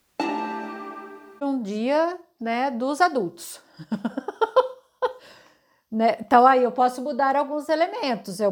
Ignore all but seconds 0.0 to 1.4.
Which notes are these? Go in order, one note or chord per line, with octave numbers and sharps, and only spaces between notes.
A3 D4 E4 G4 A5 A#5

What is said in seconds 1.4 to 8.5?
um dia, né, dos adultos. né? Então aí eu posso mudar alguns elementos. Eu